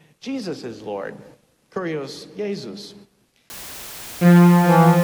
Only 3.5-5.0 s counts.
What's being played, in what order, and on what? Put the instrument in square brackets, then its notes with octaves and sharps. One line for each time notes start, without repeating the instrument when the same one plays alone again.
[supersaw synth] F3
[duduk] E3 [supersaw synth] F3